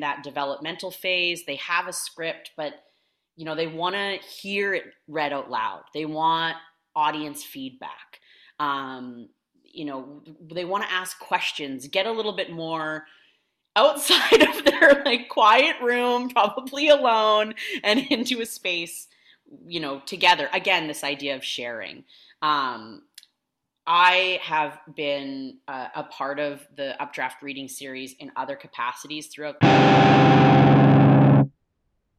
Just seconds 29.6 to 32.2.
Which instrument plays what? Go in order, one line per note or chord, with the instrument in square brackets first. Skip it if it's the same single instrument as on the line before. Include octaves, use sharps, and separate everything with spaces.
[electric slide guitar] C#3 E3 G#3 C4 D4 G4